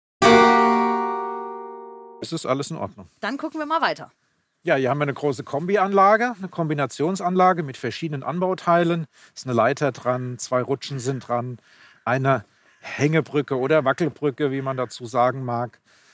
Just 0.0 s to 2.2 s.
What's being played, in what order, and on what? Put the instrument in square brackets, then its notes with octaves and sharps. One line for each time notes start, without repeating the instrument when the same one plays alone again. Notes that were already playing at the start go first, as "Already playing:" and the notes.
[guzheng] A#3 F#4 G4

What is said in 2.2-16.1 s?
Es ist alles in Ordnung. Dann gucken wir mal weiter. Ja, hier haben wir eine große Kombianlage, eine Kombinationsanlage mit verschiedenen Anbauteilen. Ist eine Leiter dran, zwei Rutschen sind dran, eine Hängebrücke oder Wackelbrücke, wie man dazu sagen mag.